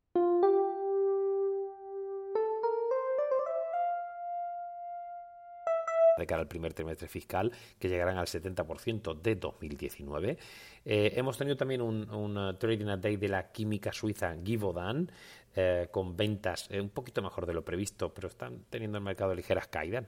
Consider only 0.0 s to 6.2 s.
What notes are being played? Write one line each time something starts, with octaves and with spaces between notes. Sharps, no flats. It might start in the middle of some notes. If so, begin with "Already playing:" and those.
F4
G4
A4
A#4
C5
D5
C5
D5
E5
F5
E5
E5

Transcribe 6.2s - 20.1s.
de cara al primer trimestre fiscal, que llegarán al 70% de 2019. Eh, hemos tenido también un, un trading day de la química suiza Givaudan, eh, con ventas eh, un poquito mejor de lo previsto, pero están teniendo el mercado ligeras caídas.